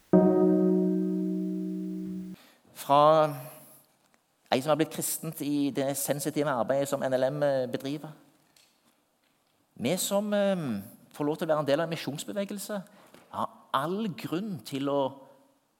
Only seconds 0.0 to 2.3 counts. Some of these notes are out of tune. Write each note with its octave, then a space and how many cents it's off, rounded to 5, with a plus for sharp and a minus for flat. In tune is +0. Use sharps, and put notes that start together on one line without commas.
F#3 +0 D#4 +10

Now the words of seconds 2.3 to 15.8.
fra ei som har blitt kristent i det sensitive arbeidet som NLM bedriver. Vi som eh, får lov til å være en del av en misjonsbevegelse, har all grunn til å